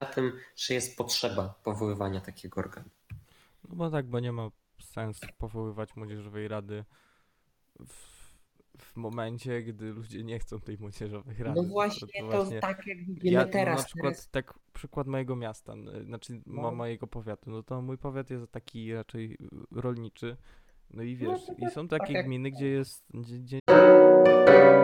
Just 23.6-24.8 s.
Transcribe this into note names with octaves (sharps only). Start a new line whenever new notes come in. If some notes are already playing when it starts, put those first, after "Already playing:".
D#3 F#3 B3
D5
C#3 G3 B3 B4